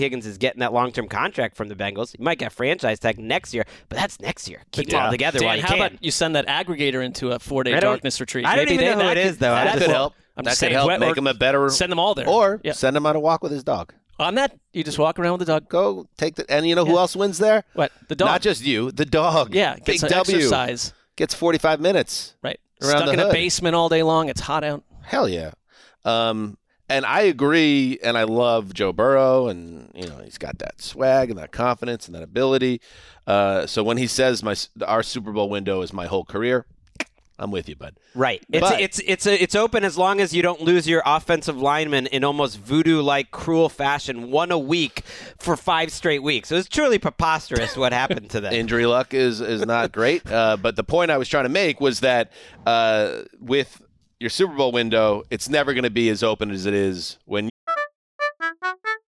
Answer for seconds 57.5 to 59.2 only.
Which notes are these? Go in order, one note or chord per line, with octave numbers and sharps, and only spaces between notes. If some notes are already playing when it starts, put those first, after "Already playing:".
E5
D5
D5
E4
F#4
A4